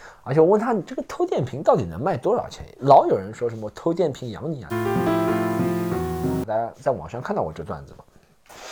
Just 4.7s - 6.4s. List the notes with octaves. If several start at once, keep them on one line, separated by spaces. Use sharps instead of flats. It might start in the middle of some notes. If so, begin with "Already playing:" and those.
Already playing: A2 F4
G4
F3
E4
A2 F4
F3
E2 F#4
C3 D#3 F#3